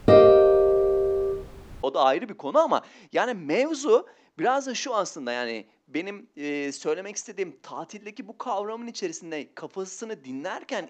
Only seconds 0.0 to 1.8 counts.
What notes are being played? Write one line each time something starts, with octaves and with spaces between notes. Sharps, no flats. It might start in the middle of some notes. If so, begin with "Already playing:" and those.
G4 A#4 C5 D#5 F5 G5